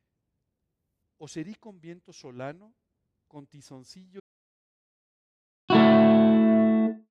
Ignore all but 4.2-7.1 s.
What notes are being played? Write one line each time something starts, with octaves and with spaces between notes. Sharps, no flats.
A3 E4 F#4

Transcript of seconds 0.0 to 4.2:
os herí con viento solano, con tizoncillo